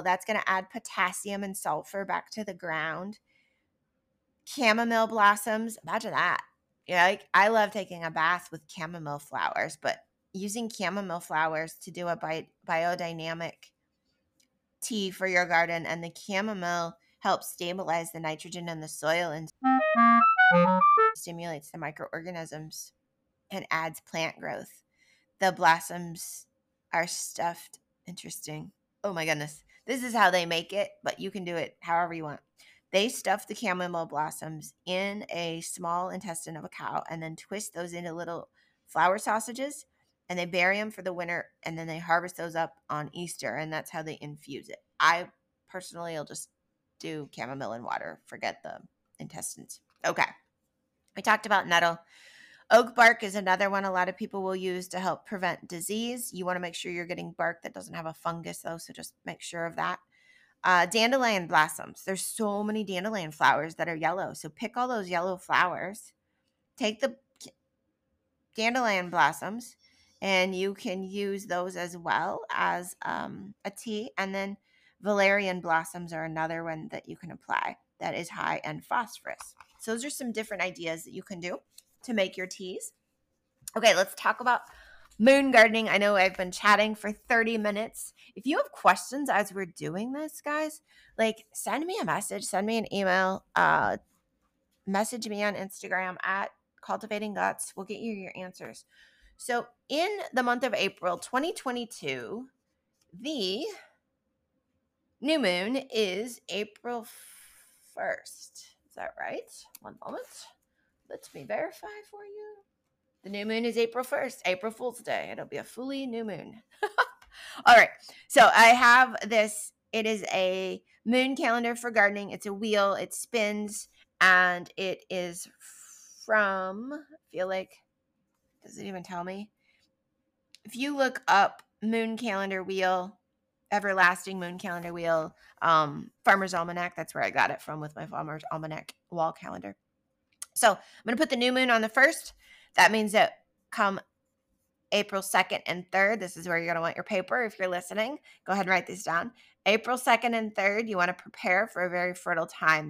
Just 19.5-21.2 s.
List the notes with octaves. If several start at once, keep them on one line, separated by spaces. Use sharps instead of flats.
C4
D#5
A#3
E6
F#5
F3
F#3
D6
A4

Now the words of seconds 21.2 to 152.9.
stimulates the microorganisms and adds plant growth. The blossoms are stuffed Interesting. Oh my goodness. This is how they make it, but you can do it however you want. They stuff the chamomile blossoms in a small intestine of a cow and then twist those into little flower sausages and they bury them for the winter and then they harvest those up on Easter and that's how they infuse it. I personally will just do chamomile and water, forget the intestines. Okay. We talked about nettle. Oak bark is another one a lot of people will use to help prevent disease. You want to make sure you're getting bark that doesn't have a fungus, though, so just make sure of that. Uh, dandelion blossoms. There's so many dandelion flowers that are yellow. So pick all those yellow flowers. Take the dandelion blossoms, and you can use those as well as um, a tea. And then valerian blossoms are another one that you can apply that is high in phosphorus. So those are some different ideas that you can do to make your teas. Okay, let's talk about moon gardening. I know I've been chatting for 30 minutes. If you have questions as we're doing this, guys, like send me a message, send me an email, uh, message me on Instagram at cultivating guts. We'll get you your answers. So, in the month of April 2022, the new moon is April 1st. Is that right? One moment. Let me verify for you. The new moon is April 1st, April Fool's Day. It'll be a fully new moon. All right. So I have this. It is a moon calendar for gardening. It's a wheel, it spins, and it is from, I feel like, does it even tell me? If you look up moon calendar wheel, everlasting moon calendar wheel, um, Farmer's Almanac, that's where I got it from with my Farmer's Almanac wall calendar. So I'm going to put the new moon on the first. That means that come April 2nd and 3rd, this is where you're going to want your paper if you're listening. Go ahead and write these down. April 2nd and 3rd, you want to prepare for a very fertile time.